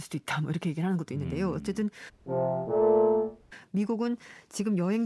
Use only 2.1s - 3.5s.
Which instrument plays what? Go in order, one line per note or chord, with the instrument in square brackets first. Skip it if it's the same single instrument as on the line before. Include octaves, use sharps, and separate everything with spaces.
[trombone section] C3 F3
A#2 A3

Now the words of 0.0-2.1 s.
수도 있다, 뭐 이렇게 얘기를 하는 것도 있는데요. 음. 어쨌든